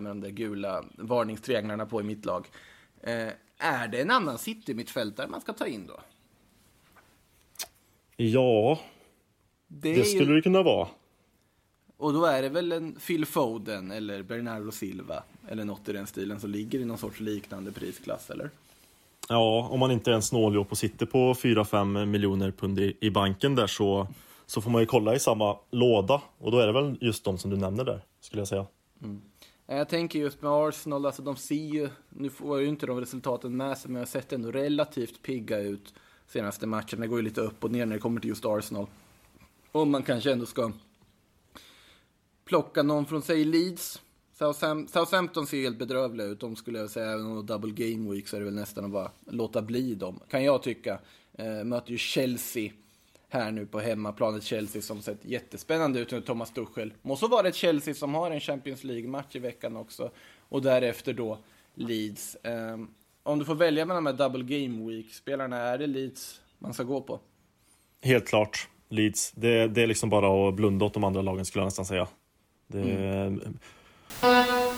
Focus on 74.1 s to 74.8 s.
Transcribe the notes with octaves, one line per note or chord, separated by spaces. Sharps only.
B3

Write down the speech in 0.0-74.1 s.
med de där gula varningstrianglarna på i mitt lag. Eh, är det en annan City-mittfältare man ska ta in då? Ja, det, det skulle ju... det kunna vara. Och då är det väl en Phil Foden eller Bernardo Silva eller något i den stilen som ligger i någon sorts liknande prisklass, eller? Ja, om man inte är en snåljåp och sitter på 4-5 miljoner pund i, i banken där så, så får man ju kolla i samma låda. Och då är det väl just de som du nämner där, skulle jag säga. Mm. Eh, jag tänker just med Arsenal, alltså de ser ju, nu får ju inte de resultaten med sig, men jag har sett ändå relativt pigga ut senaste matchen. Det går ju lite upp och ner när det kommer till just Arsenal. Om man kanske ändå ska plocka någon från, säg Leeds, Southam Southampton ser helt bedrövliga ut. De skulle jag säga, även om double game week så är det väl nästan att bara låta bli dem. Kan jag tycka. Eh, möter ju Chelsea här nu på hemmaplanet. Chelsea som sett jättespännande ut under Thomas Tuchel. Måste vara ett Chelsea som har en Champions League-match i veckan också. Och därefter då Leeds. Eh, om du får välja mellan de här double game week-spelarna, är det Leeds man ska gå på? Helt klart. Leeds. Det, det är liksom bara att blunda åt de andra lagen skulle jag nästan säga. Det, mm.